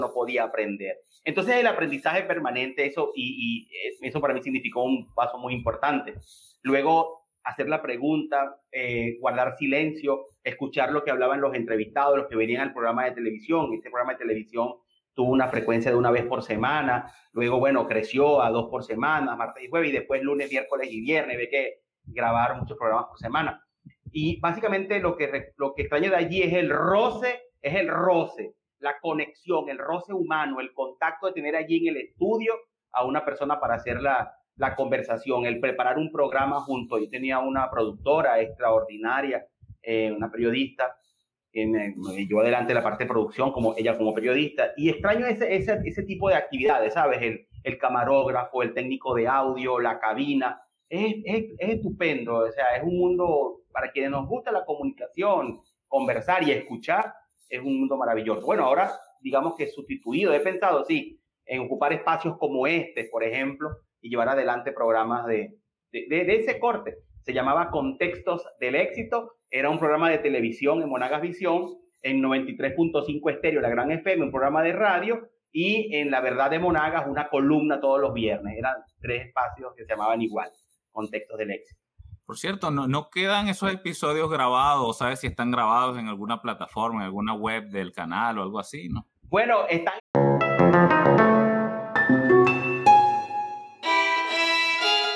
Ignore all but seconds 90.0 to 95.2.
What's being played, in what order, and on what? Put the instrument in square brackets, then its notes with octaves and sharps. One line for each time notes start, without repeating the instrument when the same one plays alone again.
[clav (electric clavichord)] C#2
E5
F2
F3
D#4
C#2
A3
[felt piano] A6
C3
F#4
E7
[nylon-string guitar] G#5
[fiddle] E4 G4
E4 E5
G#4 F5